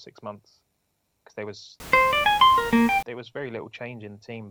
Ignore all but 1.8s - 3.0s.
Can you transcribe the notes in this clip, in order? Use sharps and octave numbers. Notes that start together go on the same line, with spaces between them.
C5
D5
G#5
C6
A#4
A#3
G5